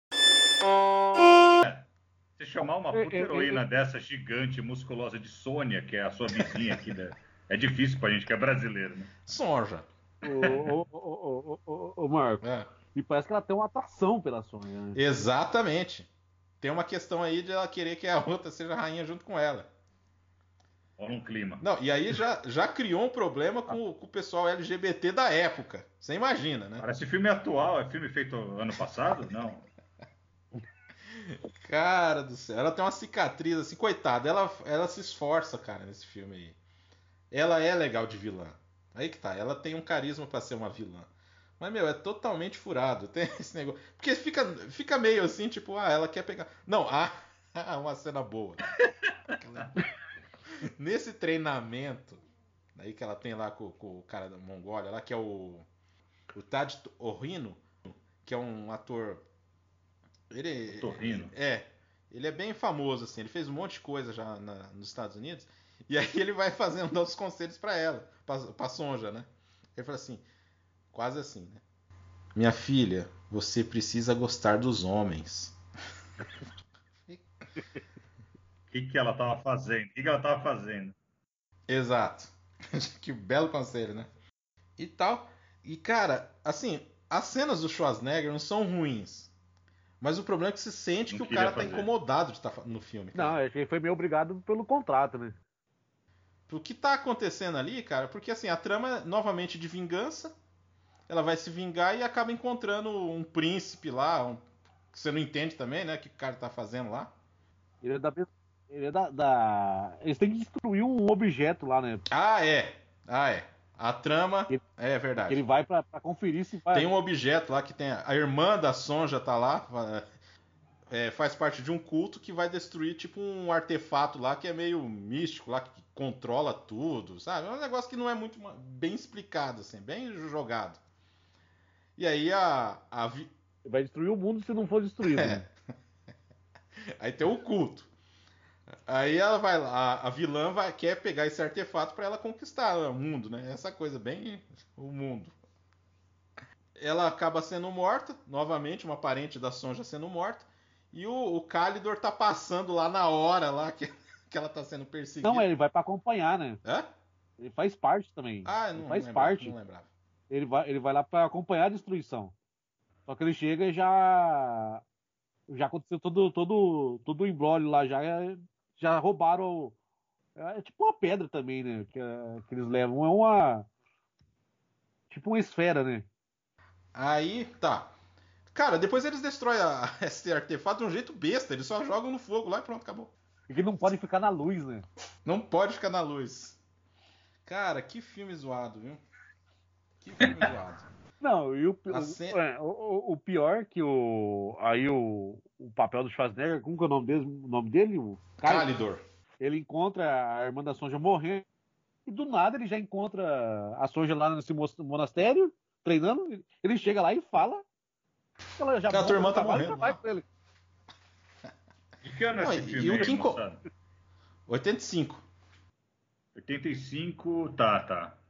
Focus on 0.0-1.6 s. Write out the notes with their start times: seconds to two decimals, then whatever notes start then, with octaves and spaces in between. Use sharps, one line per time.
0.14 A6
0.64 G3
1.17 F4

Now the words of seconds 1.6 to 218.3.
É, você chamar uma puta heroína dessa gigante, musculosa de Sônia, que é a sua vizinha aqui, né? é difícil pra gente que é brasileiro, né? Sonja. Ô, ô, ô, ô, Marco, é. me parece que ela tem uma atração pela Sônia. Né? Exatamente. Tem uma questão aí de ela querer que a outra seja rainha junto com ela. Olha um clima. Não, e aí já, já criou um problema com, com, o pessoal LGBT da época. Você imagina, né? Parece filme atual, é filme feito ano passado? Não. Cara do céu, ela tem uma cicatriz assim, coitada. Ela, ela se esforça, cara, nesse filme aí. Ela é legal de vilã. Aí que tá, ela tem um carisma para ser uma vilã. Mas, meu, é totalmente furado. Tem esse negócio. Porque fica, fica meio assim, tipo, ah, ela quer pegar. Não, ah, uma cena boa. Nesse treinamento aí que ela tem lá com, com, o cara da Mongólia, lá que é o. O Tad Orino, que é um ator. Ele. Torrino. É. Ele é bem famoso, assim. Ele fez um monte de coisa já na, nos Estados Unidos. E aí ele vai fazendo dando os conselhos para ela, pra, Sonja, né? Ele fala assim, quase assim, né? Minha filha, você precisa gostar dos homens. O que, que ela tava fazendo? O que, que ela tava fazendo? Exato. que belo conselho, né? E tal. E cara, assim, as cenas do Schwarzenegger não são ruins. Mas o problema é que se sente não que o cara tá fazer. tá incomodado de estar tá no filme. Cara. Não, ele foi meio obrigado pelo contrato, né? O que tá acontecendo ali, cara, porque assim, a trama é novamente de vingança. Ela vai se vingar e acaba encontrando um príncipe lá, um, que você não entende também, né? O que o cara tá fazendo lá. Ele é da. Ele é da, da... Eles têm que destruir um objeto lá, né? Ah, é. Ah, é. A trama. Ele, é verdade. Ele vai para conferir se vai. Tem um objeto lá que tem. A irmã da Sonja tá lá é, faz parte de um culto que vai destruir tipo um artefato lá que é meio místico, lá que controla tudo, sabe? É um negócio que não é muito bem explicado, assim, bem jogado. E aí a. a vi... Vai destruir o mundo se não for destruído. É. Né? aí tem o culto. Aí ela vai lá, a vilã vai, quer pegar esse artefato para ela conquistar o mundo, né? Essa coisa bem o mundo. Ela acaba sendo morta, novamente uma parente da Sonja sendo morta. E o, o Calidor tá passando lá na hora lá que, que ela tá sendo perseguida. Não, ele vai para acompanhar, né? Hã? Ele faz parte também. Ah, não ele faz lembrava, parte. não lembrava. Ele vai, ele vai lá para acompanhar a destruição. Só que ele chega e já já aconteceu todo todo todo o embrólio lá já já roubaram é tipo uma pedra também, né, que, que eles levam é uma tipo uma esfera, né? Aí, tá. Cara, depois eles destroem a, esse artefato de um jeito besta, eles só jogam no fogo lá e pronto, acabou. Porque não pode ficar na luz, né? Não pode ficar na luz. Cara, que filme zoado, viu? Que filme zoado. Não, e o, o, cena- é, o, o pior que o. Aí o, o papel do Schwarzenegger, como que é o nome dele? O nome dele? O Calidor. Ele encontra a irmã da Sonja morrendo. E do nada ele já encontra a Sonja lá nesse monastério, treinando. Ele chega lá e fala. que Ela já a tua irmã tá trabalha e morrendo, vai com ele. De que ano é esse e- filme e o moçada? 85. 85, tá, tá.